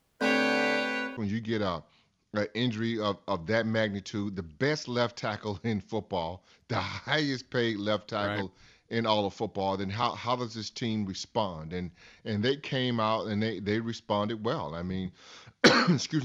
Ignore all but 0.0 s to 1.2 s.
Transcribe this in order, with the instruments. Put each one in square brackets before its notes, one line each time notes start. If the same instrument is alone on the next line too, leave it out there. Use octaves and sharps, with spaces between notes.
[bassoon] D3 [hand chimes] A3 C4 G6 [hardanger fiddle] G4 C#5 [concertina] B4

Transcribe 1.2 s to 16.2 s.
when you get a, an injury of, of that magnitude, the best left tackle in football, the highest paid left tackle in all of football, then how, how does this team respond? And and they came out and they, they responded well. I mean, excuse